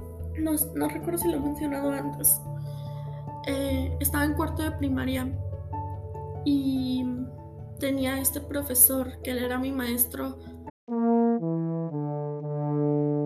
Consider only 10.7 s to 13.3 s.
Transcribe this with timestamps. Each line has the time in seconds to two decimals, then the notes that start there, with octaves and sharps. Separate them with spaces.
10.89 A#3
11.39 E3
11.90 D3
12.42 D3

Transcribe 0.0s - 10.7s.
no, recuerdo si lo he mencionado antes. Eh, estaba en cuarto de primaria y tenía este profesor que era mi maestro